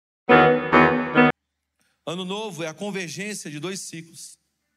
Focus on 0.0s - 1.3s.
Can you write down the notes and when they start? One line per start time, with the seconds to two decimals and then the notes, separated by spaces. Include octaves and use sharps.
0.28 E2 D#3 F#3 B3
0.70 E2 D#3 F#3 B3
1.13 D#3 F#3 B3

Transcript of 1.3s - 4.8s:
Ano novo é a convergência de dois ciclos,